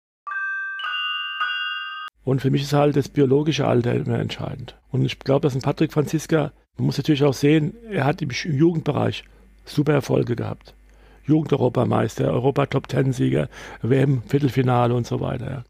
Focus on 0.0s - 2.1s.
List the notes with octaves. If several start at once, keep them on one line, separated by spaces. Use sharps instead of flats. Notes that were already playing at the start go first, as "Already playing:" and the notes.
D6 G6
F#7
D#6 F#6 F7
D#6 F#6 F7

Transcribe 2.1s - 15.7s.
Und für mich ist halt das biologische Alter immer entscheidend. Und ich glaube, dass ein Patrick Franziska, man muss natürlich auch sehen, er hat im Jugendbereich super Erfolge gehabt. Jugendeuropameister, Europa-Top-Ten-Sieger, WM-Viertelfinale und so weiter.